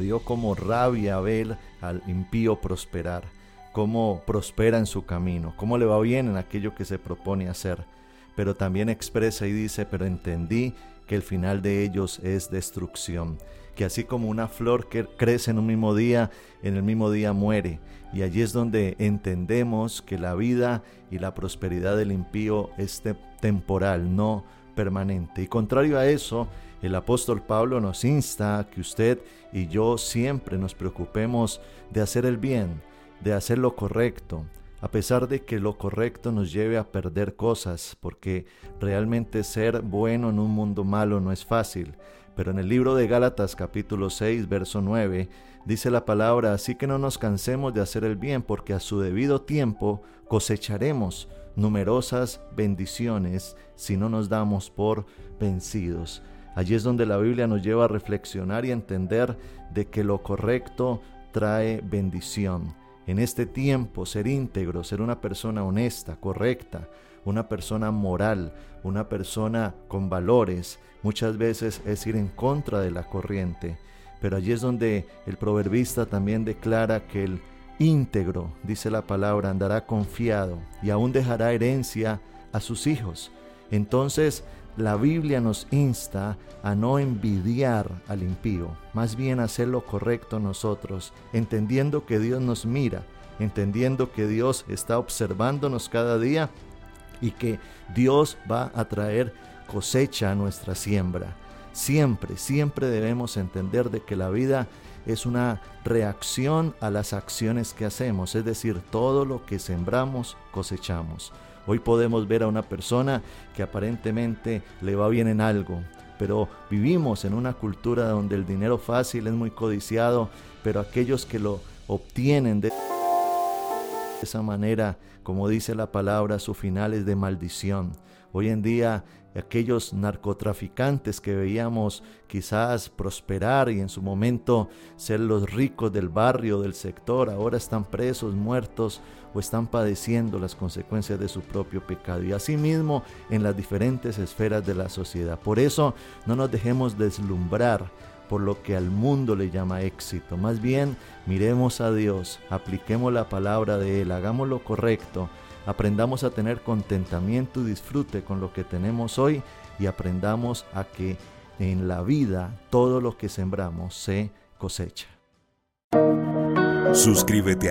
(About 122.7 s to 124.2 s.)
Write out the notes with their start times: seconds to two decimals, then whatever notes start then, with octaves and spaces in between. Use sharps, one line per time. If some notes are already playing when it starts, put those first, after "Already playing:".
Already playing: A#3 C#4 G4 C#5
122.78 A4
122.90 F4
123.01 G4
123.13 F4
123.24 G4
123.70 A#3 E4 A4
123.93 A4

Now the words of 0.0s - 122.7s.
dio como rabia ver al impío prosperar, cómo prospera en su camino, cómo le va bien en aquello que se propone hacer. Pero también expresa y dice, pero entendí que el final de ellos es destrucción, que así como una flor que crece en un mismo día, en el mismo día muere. Y allí es donde entendemos que la vida y la prosperidad del impío es temporal, no permanente. Y contrario a eso, el apóstol Pablo nos insta a que usted y yo siempre nos preocupemos de hacer el bien, de hacer lo correcto, a pesar de que lo correcto nos lleve a perder cosas, porque realmente ser bueno en un mundo malo no es fácil. Pero en el libro de Gálatas capítulo 6, verso 9, dice la palabra, así que no nos cansemos de hacer el bien, porque a su debido tiempo cosecharemos numerosas bendiciones si no nos damos por vencidos. Allí es donde la Biblia nos lleva a reflexionar y a entender de que lo correcto trae bendición. En este tiempo, ser íntegro, ser una persona honesta, correcta, una persona moral, una persona con valores, muchas veces es ir en contra de la corriente. Pero allí es donde el proverbista también declara que el íntegro, dice la palabra, andará confiado y aún dejará herencia a sus hijos. Entonces, la Biblia nos insta a no envidiar al impío, más bien hacer lo correcto nosotros, entendiendo que Dios nos mira, entendiendo que Dios está observándonos cada día y que Dios va a traer cosecha a nuestra siembra. Siempre, siempre debemos entender de que la vida es una reacción a las acciones que hacemos, es decir, todo lo que sembramos cosechamos. Hoy podemos ver a una persona que aparentemente le va bien en algo, pero vivimos en una cultura donde el dinero fácil es muy codiciado, pero aquellos que lo obtienen de